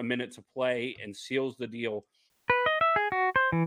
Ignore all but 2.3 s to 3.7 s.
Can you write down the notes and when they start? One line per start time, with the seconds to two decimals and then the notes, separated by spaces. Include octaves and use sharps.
2.50 B4
2.66 D#5
2.81 E5
2.96 G#4
3.12 F#4
3.36 C5
3.52 E3